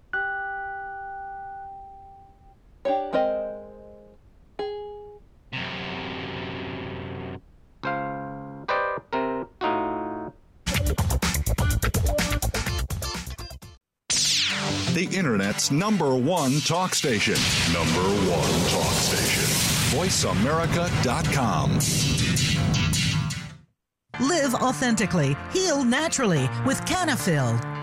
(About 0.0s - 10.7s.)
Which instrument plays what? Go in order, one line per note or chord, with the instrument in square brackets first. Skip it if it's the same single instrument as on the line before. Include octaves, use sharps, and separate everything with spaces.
[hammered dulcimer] G4 [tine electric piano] F#6
[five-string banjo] D4 G4 C#5
G#3 C4 A#4 C5 D#5
G#4
[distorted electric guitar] F#2 C3
[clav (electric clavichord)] C#2 C5 F5
G4 B4 C5 D5 D#5 G5
C3 C4 A#4
A2 D#4 F4 F#4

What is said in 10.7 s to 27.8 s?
The Internet's number one talk station. Number one talk station. VoiceAmerica.com. Live authentically, heal naturally with Canafil.